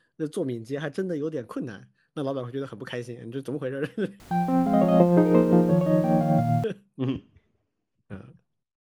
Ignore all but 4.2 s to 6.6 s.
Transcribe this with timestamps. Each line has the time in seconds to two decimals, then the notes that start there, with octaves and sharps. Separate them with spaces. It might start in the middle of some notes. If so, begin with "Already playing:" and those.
4.31 F3 G5
4.48 C4
4.66 G#3 F5
4.73 D#5
4.81 F3 C#5
4.89 D#5
5.00 F3 C5
5.17 D#4 G#4
5.26 A#4
5.34 A#3 C5
5.53 F3
5.69 D#3 C#5
5.81 C#5
5.86 D#4 D#5
6.04 A#3 G5
6.21 D#3 F5
6.38 A#2 F5